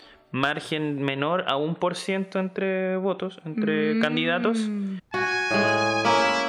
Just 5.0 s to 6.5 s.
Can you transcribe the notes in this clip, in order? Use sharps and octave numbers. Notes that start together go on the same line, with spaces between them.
F#4 G#5
A2 G#3
A#3 C#4 E4